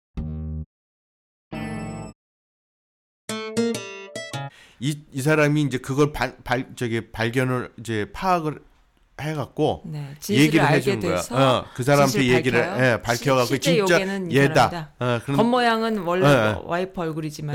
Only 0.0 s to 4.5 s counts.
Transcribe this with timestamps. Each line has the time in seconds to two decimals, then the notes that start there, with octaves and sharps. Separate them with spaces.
0.17 D#2
1.53 A#1 A2 D#3 A3 E7
3.29 A3
3.57 A#3
3.74 G3
4.15 E5
4.33 C#3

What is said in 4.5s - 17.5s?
이, 이 사람이 이제 그걸 발, 발, 저기 발견을 이제 파악을 해갖고 네. 얘기를 해준 거야. 어, 그 사람한테 진실을 얘기를 밝혀요? 예, 밝혀갖고 시- 진짜 얘다. 어, 그런, 겉모양은 원래 예, 뭐 와이프 얼굴이지만.